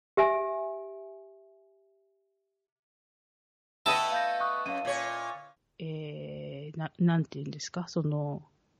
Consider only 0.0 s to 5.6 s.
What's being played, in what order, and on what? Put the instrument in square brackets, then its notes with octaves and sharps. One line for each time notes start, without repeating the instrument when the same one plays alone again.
[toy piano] G4 E5 G#5
[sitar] A3 B3 D#5 [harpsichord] E4 A5 [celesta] G5
[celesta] F5 G6 A#6
C#6 D#6 F#6
[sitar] F#2 [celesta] F5 D#7
[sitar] A#2 C#5